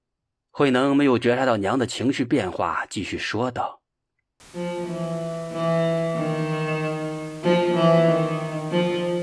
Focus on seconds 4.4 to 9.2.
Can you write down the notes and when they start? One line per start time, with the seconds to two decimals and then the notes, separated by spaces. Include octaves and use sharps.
4.55 F3
4.87 E3
5.52 E3
6.15 D#3
7.44 F3
7.75 E3
8.08 D#3
8.71 F3